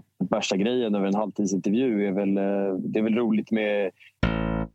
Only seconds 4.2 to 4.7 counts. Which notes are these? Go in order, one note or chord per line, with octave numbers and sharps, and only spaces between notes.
A1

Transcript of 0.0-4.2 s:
värsta grejen över en halvtidsintervju är väl, eh, det är väl roligt med,